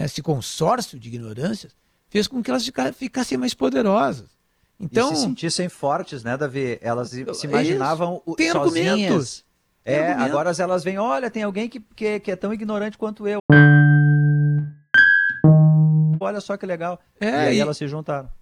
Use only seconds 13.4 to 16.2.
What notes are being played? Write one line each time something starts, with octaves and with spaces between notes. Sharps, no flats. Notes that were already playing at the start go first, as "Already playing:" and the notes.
D3 G6
G6 G#6
D#3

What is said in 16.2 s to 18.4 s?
olha só que legal. É, e aí e, elas se juntaram.